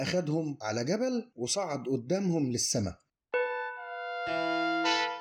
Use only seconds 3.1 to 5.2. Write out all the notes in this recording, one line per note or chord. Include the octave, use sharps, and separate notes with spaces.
B4 A5
F5
E3
A4 B4